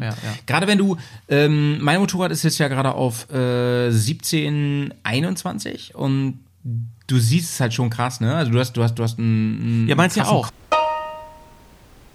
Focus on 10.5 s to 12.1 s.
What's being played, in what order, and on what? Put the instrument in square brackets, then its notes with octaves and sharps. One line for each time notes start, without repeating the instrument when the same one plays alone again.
[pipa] D#5 A#5